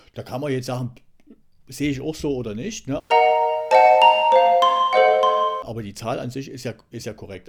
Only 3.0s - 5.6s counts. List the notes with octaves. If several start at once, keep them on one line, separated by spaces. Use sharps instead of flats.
A#4 D#5 F#5 A#5
C5 D#5 F#5 A5
A#5
C5 F5
C6
A4 C5 D#5 F#5
C6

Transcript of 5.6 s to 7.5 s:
aber die Zahl an sich ist ja, ist ja korrekt.